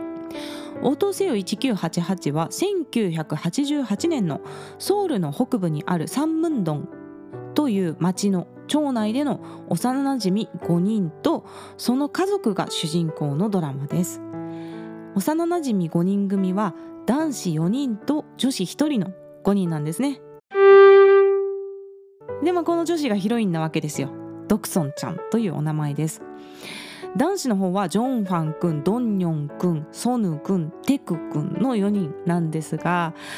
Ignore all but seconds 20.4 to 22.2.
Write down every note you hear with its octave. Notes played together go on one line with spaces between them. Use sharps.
G4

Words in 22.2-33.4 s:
でもこの女子がヒロインなわけですよ。ドクソンちゃんというお名前です。男子の方はジョンファン君、ドンニョン君、ソヌ君、テク君の4人なんですが、